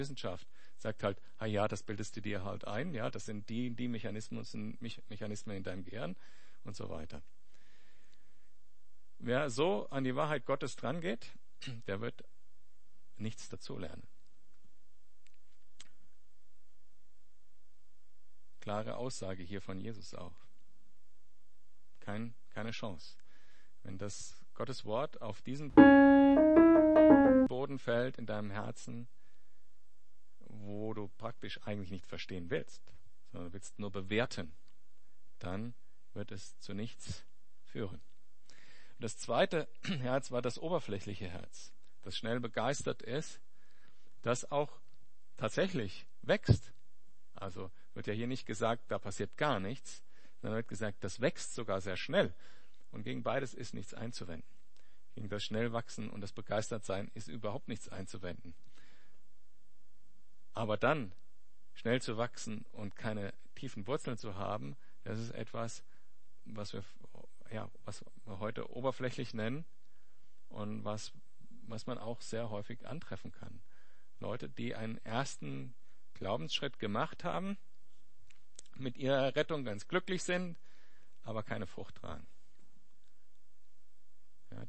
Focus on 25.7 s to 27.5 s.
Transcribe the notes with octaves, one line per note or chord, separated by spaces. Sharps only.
C#4
D#4
E4
D#4
D#4
C#4
C4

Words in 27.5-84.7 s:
Boden fällt in deinem Herzen, wo du praktisch eigentlich nicht verstehen willst, sondern du willst nur bewerten, dann wird es zu nichts führen. Und das zweite Herz war das oberflächliche Herz, das schnell begeistert ist, das auch tatsächlich wächst. Also wird ja hier nicht gesagt, da passiert gar nichts, sondern wird gesagt, das wächst sogar sehr schnell. Und gegen beides ist nichts einzuwenden. Gegen das Schnellwachsen und das Begeistertsein ist überhaupt nichts einzuwenden. Aber dann schnell zu wachsen und keine tiefen Wurzeln zu haben, das ist etwas, was wir, ja, was wir heute oberflächlich nennen und was, was man auch sehr häufig antreffen kann. Leute, die einen ersten Glaubensschritt gemacht haben, mit ihrer Rettung ganz glücklich sind, aber keine Frucht tragen. Ja,